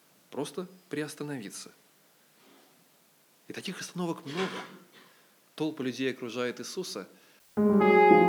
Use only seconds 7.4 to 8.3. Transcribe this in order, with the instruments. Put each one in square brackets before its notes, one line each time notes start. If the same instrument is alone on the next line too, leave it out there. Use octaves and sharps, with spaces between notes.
[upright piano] G#3
G3
[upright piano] F#3 [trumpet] G#4
[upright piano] F3